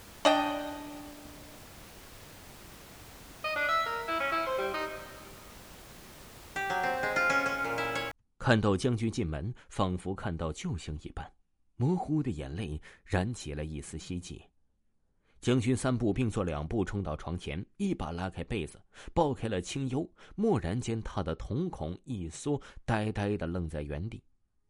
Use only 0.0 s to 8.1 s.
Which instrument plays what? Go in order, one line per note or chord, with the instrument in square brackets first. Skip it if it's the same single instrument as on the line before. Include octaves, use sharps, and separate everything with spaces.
[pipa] D4 D#5 G5
[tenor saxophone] D#5
D4
E5
A#4
E4
C#4
E4
C5
G3
D#4
[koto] G4
F#3
C4
G#3
F4
C#4
C#4
A#2
E4
C#5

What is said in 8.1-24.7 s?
看到将军进门，仿佛看到救星一般，模糊的眼泪燃起了一丝希冀。将军三步并作两步冲到床前，一把拉开被子，抱开了清幽。蓦然间，他的瞳孔一缩，呆呆的愣在原地。